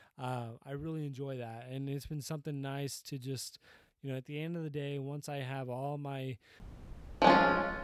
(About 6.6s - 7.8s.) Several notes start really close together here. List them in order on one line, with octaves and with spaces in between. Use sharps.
F3 G#3 C#4 F4